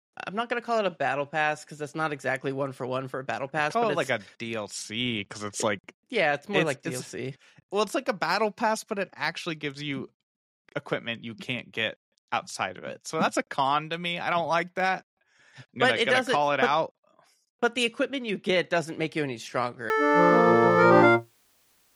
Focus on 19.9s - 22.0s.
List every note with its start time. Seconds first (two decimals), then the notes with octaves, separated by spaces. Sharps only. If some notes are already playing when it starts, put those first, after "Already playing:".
Already playing: A4
19.99 D4
20.15 F3
20.30 A#3
20.46 A#2
20.62 F3
20.77 A#2 A#4
20.90 D4 G4
21.02 F5